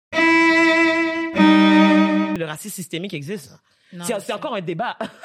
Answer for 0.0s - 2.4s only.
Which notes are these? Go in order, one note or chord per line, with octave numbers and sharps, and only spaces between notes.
E4
G3 D#4